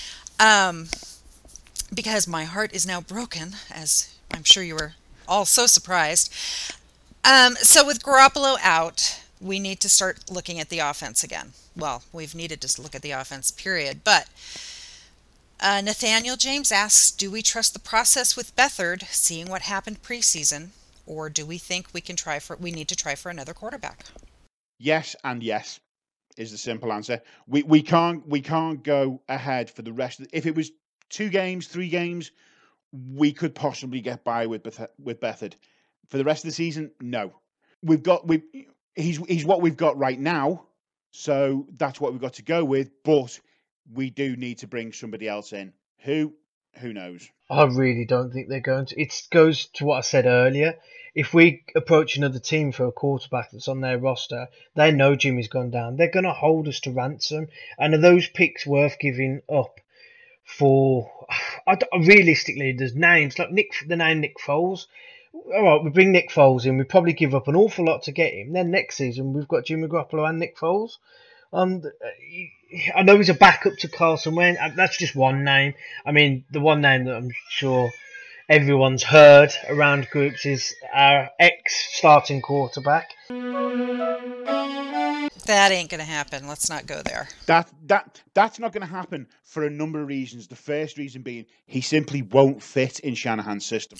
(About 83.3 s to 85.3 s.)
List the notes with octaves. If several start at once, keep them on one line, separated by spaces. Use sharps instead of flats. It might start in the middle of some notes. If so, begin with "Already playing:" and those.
Already playing: B3
C#5
E5
C#4 E5
D4 F#5